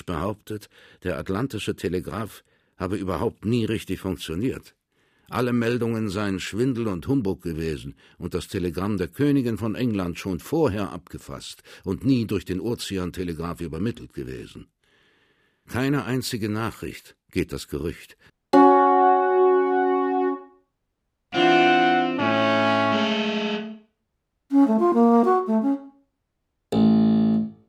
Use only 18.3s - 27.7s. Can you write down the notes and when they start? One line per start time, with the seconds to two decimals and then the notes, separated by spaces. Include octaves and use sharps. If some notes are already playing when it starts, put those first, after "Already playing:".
18.53 C#4 F#4
21.34 E3 C4 D4 F4 F#5
22.19 A2 A3 C#4
22.92 G#3 A4
24.52 C#4
24.68 A3
24.79 F4
24.94 A#3
25.25 F#4
25.47 A3
25.62 C#4
26.73 A1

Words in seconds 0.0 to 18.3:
behauptet, der Atlantische Telegraph habe überhaupt nie richtig funktioniert. Alle Meldungen seien Schwindel und Humbug gewesen und das Telegramm der Königin von England schon vorher abgefasst und nie durch den Ozeantelegraph übermittelt gewesen. Keine einzige Nachricht, geht das Gerücht,